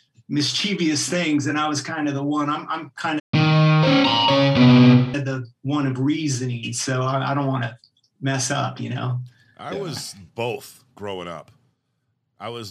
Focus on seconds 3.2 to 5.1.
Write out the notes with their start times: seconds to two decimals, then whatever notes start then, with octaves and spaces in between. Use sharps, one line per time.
3.35 D#3
3.83 C#4 C5
4.05 A#5 C6
4.28 C#3 C#5
4.56 C3 B3